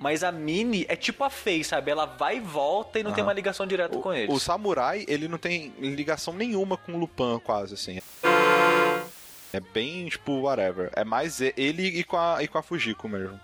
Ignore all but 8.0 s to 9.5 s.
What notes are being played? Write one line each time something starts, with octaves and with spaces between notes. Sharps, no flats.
D3 F3 F#3 F4 A4 B4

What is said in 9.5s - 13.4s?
É bem, tipo, whatever. É mais ele e com a, e com a Fujiko mesmo.